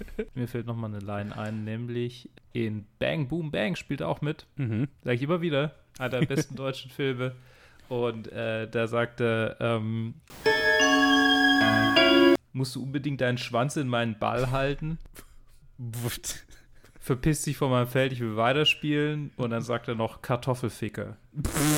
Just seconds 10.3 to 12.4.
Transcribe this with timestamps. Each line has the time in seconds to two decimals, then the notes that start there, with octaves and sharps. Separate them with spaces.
10.46 A4 D#5 G#6
10.80 C#4 F#5 C#6
11.61 A2
11.96 C#4 E4 F4 C#5